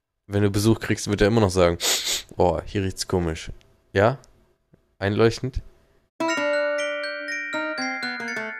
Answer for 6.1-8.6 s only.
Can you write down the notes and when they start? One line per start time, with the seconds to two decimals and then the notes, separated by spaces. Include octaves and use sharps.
6.20 E4
6.28 F6 A#6 C#7 F7
6.37 D4
6.53 F#6
6.78 B6 D7 G7
7.04 G6
7.28 A#6 D7
7.53 D#4 F6
7.78 C4 G#6 C7
8.03 B3 F#6
8.20 A#3
8.28 A6 C#7
8.36 A3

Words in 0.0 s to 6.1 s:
wenn du Besuch kriegst, wird er immer noch sagen, boah, hier riecht's komisch. Ja? Einleuchtend?